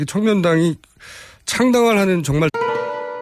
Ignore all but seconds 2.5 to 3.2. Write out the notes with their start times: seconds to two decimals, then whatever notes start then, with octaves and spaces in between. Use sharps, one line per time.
2.54 A#4
2.61 B4
2.68 D4
2.75 B4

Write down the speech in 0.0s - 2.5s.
청년당이 창당을 하는 정말